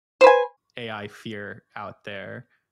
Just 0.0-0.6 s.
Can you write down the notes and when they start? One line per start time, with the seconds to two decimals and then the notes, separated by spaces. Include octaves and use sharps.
0.21 C5
0.24 B4
0.27 G#5